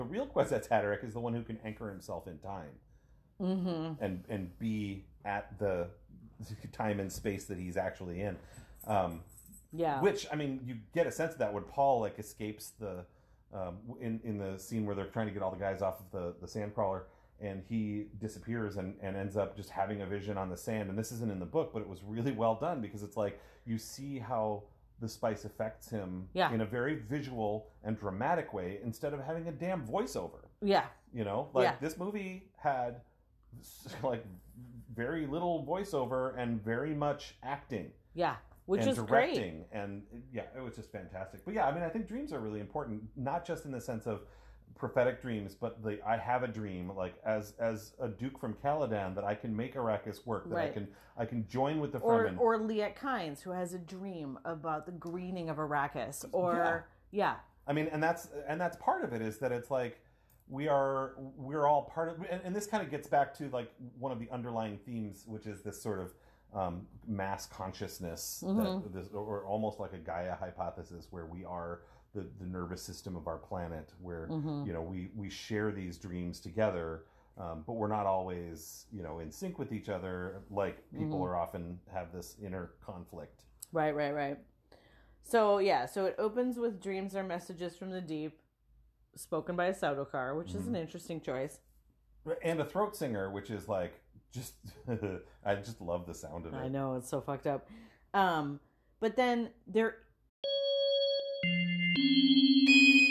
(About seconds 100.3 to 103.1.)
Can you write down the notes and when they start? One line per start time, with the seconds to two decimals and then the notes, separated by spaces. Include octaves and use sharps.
100.44 C#5
101.43 F3
101.96 C4 C#4
102.67 D#7